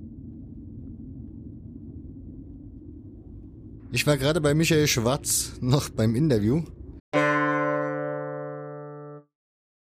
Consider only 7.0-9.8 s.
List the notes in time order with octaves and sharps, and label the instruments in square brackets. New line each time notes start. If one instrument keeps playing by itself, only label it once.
[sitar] D3 C5